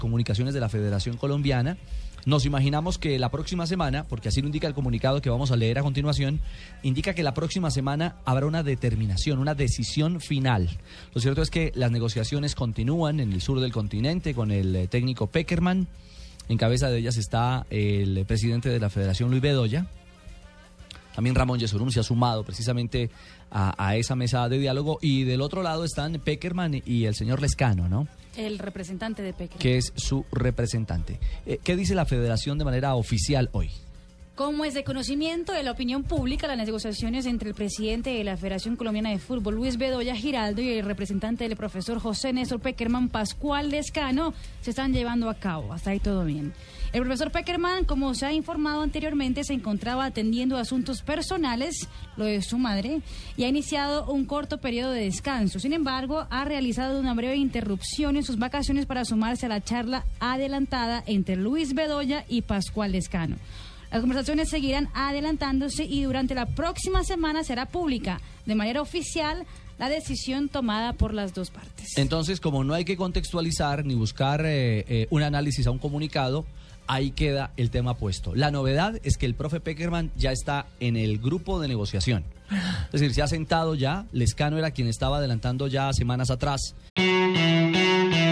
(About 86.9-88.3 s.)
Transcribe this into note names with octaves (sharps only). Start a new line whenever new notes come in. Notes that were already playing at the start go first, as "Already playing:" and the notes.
F#3
E3
F#3
E3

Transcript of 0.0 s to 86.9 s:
Comunicaciones de la Federación Colombiana. Nos imaginamos que la próxima semana, porque así lo indica el comunicado que vamos a leer a continuación, indica que la próxima semana habrá una determinación, una decisión final. Lo cierto es que las negociaciones continúan en el sur del continente con el eh, técnico Peckerman. En cabeza de ellas está el presidente de la Federación, Luis Bedoya. También Ramón Yesurum se ha sumado precisamente a, a esa mesa de diálogo. Y del otro lado están Peckerman y el señor Lescano, ¿no? El representante de Peque. Que es su representante. Eh, ¿Qué dice la federación de manera oficial hoy? Como es de conocimiento de la opinión pública, las negociaciones entre el presidente de la Federación Colombiana de Fútbol, Luis Bedoya Giraldo, y el representante del profesor José Néstor Peckerman, Pascual Lescano, se están llevando a cabo. Hasta ahí todo bien. El profesor Peckerman, como se ha informado anteriormente, se encontraba atendiendo asuntos personales, lo de su madre, y ha iniciado un corto periodo de descanso. Sin embargo, ha realizado una breve interrupción en sus vacaciones para sumarse a la charla adelantada entre Luis Bedoya y Pascual Lescano. Las conversaciones seguirán adelantándose y durante la próxima semana será pública de manera oficial la decisión tomada por las dos partes. Entonces, como no hay que contextualizar ni buscar eh, eh, un análisis a un comunicado, ahí queda el tema puesto. La novedad es que el profe Peckerman ya está en el grupo de negociación. Es decir, se ha sentado ya. Lescano era quien estaba adelantando ya semanas atrás.